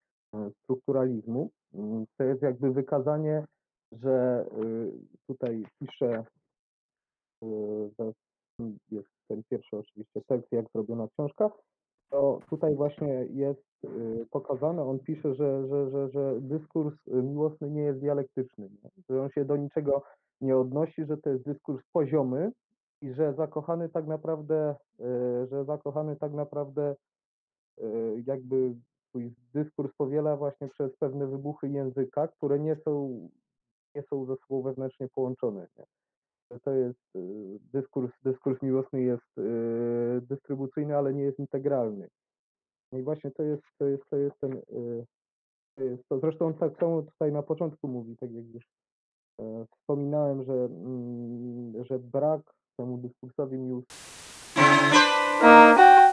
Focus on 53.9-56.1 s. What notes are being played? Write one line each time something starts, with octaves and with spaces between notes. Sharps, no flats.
C#3 C4 E4
D4 B4 C5
A#3 D#4
F#4 G5